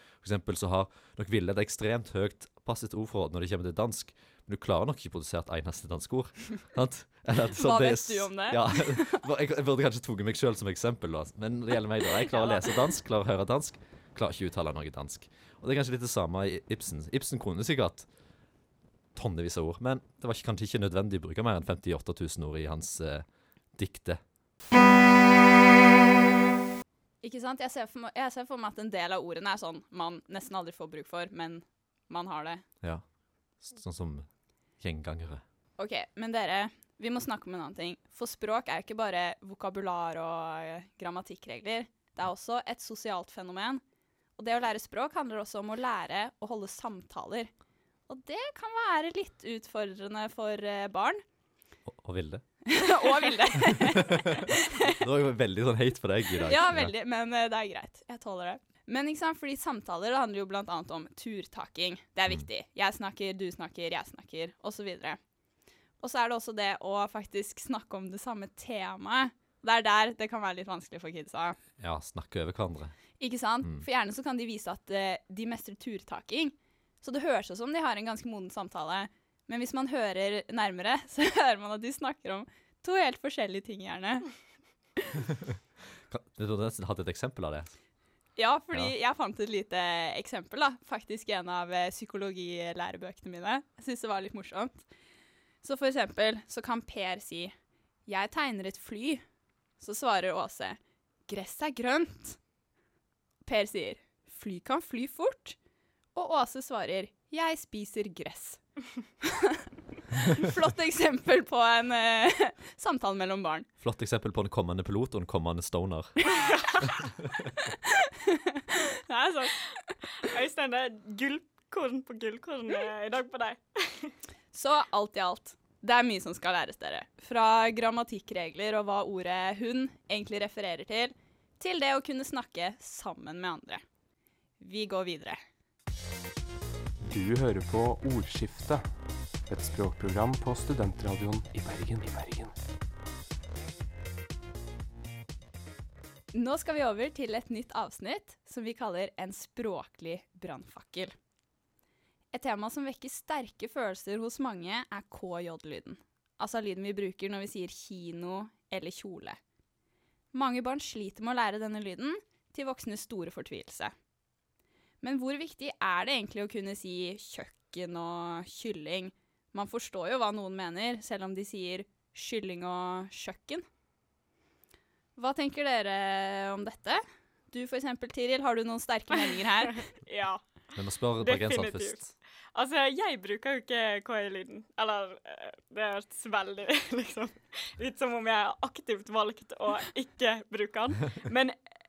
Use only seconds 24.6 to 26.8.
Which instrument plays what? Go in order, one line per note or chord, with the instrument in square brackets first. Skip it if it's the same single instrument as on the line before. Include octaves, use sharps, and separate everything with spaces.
[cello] G3 B3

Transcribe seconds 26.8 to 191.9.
Ikke sant? Jeg ser, for meg, jeg ser for meg at en del av ordene er sånn man nesten aldri får bruk for, men man har det. Ja. Sånn som gjengangere. OK, men dere, vi må snakke om en annen ting. For språk er ikke bare vokabular og eh, grammatikkregler. Det er også et sosialt fenomen. Og det å lære språk handler også om å lære å holde samtaler. Og det kan være litt utfordrende for eh, barn. Og, og Vilde. og Vilde. Det var jo veldig sånn hate for deg i dag. Ja, veldig, men eh, det er greit. Jeg tåler det. Men ikke sant, fordi samtaler det handler jo annet om turtaking. Det er viktig. Jeg snakker, du snakker, jeg snakker, osv. Og så er det også det å faktisk snakke om det samme temaet. Det er der det kan være litt vanskelig for kidsa. Ja, snakke over hverandre. Ikke sant? Mm. For gjerne så kan de vise at uh, de mestrer turtaking. Så det høres ut som de har en ganske moden samtale. Men hvis man hører nærmere, så hører man at de snakker om to helt forskjellige ting, gjerne. Du burde nesten hatt et eksempel av det. Ja, fordi jeg fant et lite eksempel, da. Faktisk en av eh, psykologilærebøkene mine. Jeg syns det var litt morsomt. Så for eksempel så kan Per si 'Jeg tegner et fly'. Så svarer Åse 'Gress er grønt'. Per sier 'Fly kan fly fort'. Og Åse svarer 'Jeg spiser gress'. Flott eksempel på en uh, samtale mellom barn. Flott eksempel på en kommende pilot og en kommende stoner. Det er sånn. Øystein, det er gullkorn på gullkorn eh, i dag på deg. Så alt i alt, det er mye som skal læres dere. Fra grammatikkregler og hva ordet hun egentlig refererer til, til det å kunne snakke sammen med andre. Vi går videre. Du hører på Ordskiftet, et språkprogram på studentradioen i Bergen. I Bergen. Nå skal vi over til et nytt avsnitt som vi kaller En språklig brannfakkel. Et tema som vekker sterke følelser hos mange, er KJ-lyden. Altså lyden vi bruker når vi sier kino eller kjole. Mange barn sliter med å lære denne lyden, til voksnes store fortvilelse. Men hvor viktig er det egentlig å kunne si kjøkken og kylling? Man forstår jo hva noen mener, selv om de sier kylling og kjøkken. Hva tenker dere om dette? Du for eksempel, Tiril, har du noen sterke meninger her? Ja. Vi må spørre bergenseren først. Altså, jeg bruker jo ikke KI-lyden. Eller eh, det hørtes veldig liksom ut som om jeg har aktivt valgt å ikke bruke den. Men